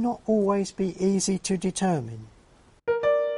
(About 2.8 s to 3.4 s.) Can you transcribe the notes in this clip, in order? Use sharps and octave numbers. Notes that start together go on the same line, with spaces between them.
A#4
D5